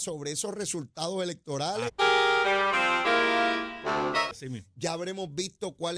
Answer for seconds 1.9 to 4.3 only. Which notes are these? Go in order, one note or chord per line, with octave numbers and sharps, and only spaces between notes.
G4 G#4 A#4
G3
F3 C4
G#3 A#3 E4 F4 G4 A#4
D2 C3
A#4 C#5 D#5 E5